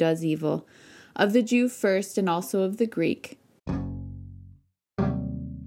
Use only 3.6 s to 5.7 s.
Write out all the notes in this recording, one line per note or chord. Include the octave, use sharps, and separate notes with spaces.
F#1 F#2
D#2 C3 F#3 G3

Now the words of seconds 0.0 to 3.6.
does evil, of the Jew first and also of the Greek,